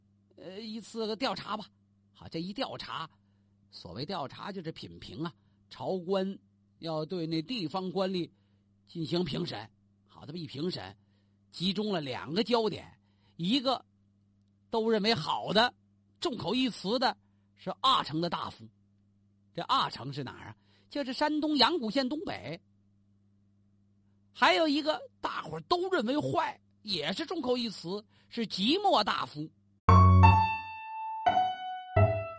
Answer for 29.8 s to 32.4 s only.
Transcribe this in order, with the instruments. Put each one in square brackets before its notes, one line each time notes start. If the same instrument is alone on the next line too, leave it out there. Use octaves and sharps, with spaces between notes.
[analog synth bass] F#2 [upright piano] C#6
[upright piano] A5
F#5
[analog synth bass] G#2 [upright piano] E5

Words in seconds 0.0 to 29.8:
呃一次个调查吧。好，这一调查，所谓调查就是品评啊。朝官要对那地方官吏进行评审。好，这么一评审，集中了两个焦点：一个都认为好的，众口一词的是阿城的大夫。这阿城是哪儿啊？就是山东阳谷县东北。还有一个大伙都认为坏，也是众口一词，是即墨大夫。